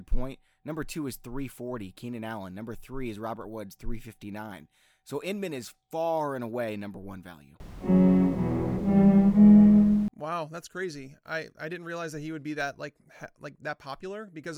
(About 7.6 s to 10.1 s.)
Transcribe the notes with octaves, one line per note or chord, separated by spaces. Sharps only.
F#2 C#3 E3 F#3
E2 B2 F#3
G#2 E3 G3
G#2 E3 G#3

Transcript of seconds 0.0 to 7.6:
point. Number two is 340, Keenan Allen. Number three is Robert Woods, 359. So Inman is far and away number one value.